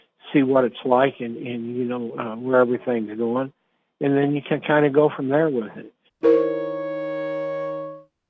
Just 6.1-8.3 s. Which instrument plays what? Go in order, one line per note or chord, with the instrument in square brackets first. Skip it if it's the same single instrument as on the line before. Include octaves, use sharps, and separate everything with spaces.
[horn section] D#3 D#4 C#5 [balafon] E4 A#4 C5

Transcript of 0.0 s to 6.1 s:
see what it's like and, and you know, uh, where everything's going. And then you can kind of go from there with it,